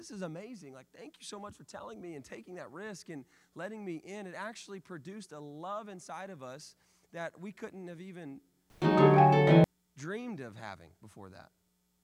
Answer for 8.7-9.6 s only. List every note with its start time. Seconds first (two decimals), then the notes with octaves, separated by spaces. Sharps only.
8.82 F#3 G#3 D#4
8.97 D3 G4 C#5
9.14 F5 G5 G#5
9.32 A4
9.47 E3 C4 D5 D#5 G#5